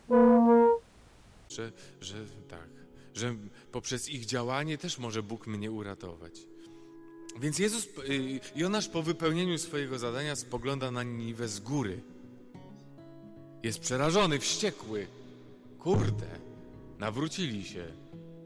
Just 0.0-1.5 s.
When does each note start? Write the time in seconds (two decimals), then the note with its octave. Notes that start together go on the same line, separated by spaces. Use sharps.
0.10 A#3 B4
0.47 A#4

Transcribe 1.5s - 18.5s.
Że, że tak. Że poprzez ich działanie też może Bóg mnie uratować. Więc Jezus, y, Jonasz po wypełnieniu swojego zadania spogląda na Niwę z góry. Jest przerażony, wściekły. Kurde, nawrócili się.